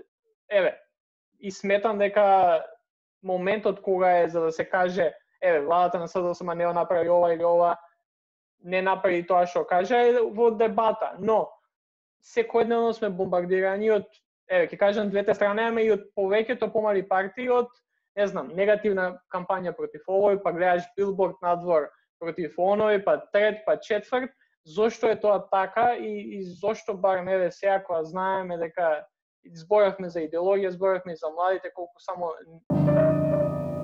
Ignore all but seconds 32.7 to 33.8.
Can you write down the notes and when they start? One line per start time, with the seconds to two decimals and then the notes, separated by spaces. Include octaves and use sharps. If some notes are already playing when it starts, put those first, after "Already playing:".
Already playing: G1 F2 D3 D5
32.87 D5
32.97 D#5
33.31 D5